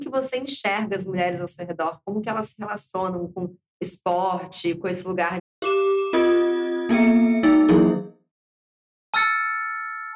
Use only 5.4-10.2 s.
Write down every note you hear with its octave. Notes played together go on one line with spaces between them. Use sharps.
G4 D6 E7
C4 F4 D#5 D#6 G#6
A#3 B3 A4 E5 C#7
G#3 D#4 E6 A6
E3 F#3 A#3 E4 G#4
A5 E6 F6 A6 C#7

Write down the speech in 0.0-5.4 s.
que você enxerga as mulheres ao seu redor, como que elas se relacionam com esporte, com esse lugar